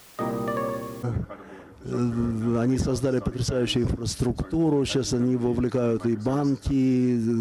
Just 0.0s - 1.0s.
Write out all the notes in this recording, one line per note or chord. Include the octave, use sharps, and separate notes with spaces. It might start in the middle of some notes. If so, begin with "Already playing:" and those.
C2 A#2 G3 A#3 D#5
D5
C#5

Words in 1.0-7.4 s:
э, они создали потрясающую инфраструктуру, сейчас они вовлекают и банки,